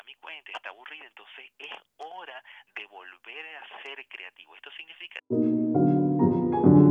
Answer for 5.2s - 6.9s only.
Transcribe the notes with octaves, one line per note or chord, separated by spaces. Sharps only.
B2 A#3 D#4
D3 F#3 B3 F5
F2 F3 B3 A#5
G#5
F#2 D3 F3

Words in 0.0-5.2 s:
mi cuenta está aburrida, entonces es hora de volver a ser creativo. Esto significa